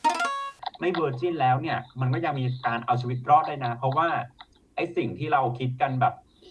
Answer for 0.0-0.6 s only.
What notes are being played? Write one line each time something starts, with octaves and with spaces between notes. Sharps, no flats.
D#4
F4
E4
F5
C#5